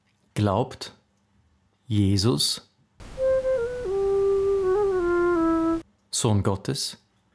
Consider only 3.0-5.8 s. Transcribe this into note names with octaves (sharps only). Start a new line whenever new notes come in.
C5
C5
A#4
B4
F#4
G4
F#4
G#4
G4
F#4
F4
E4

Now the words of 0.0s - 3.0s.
glaubt, Jesus,